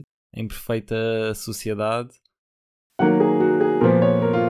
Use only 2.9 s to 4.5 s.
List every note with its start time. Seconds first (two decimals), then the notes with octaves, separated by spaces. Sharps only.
2.99 D#3 F#3 A#3 F#5
3.20 G#4
3.40 F#4
3.61 G#4
3.81 A#2 F3 B3 A#4
4.02 C#5
4.22 A#4
4.33 F4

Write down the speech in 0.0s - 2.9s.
em perfeita sociedade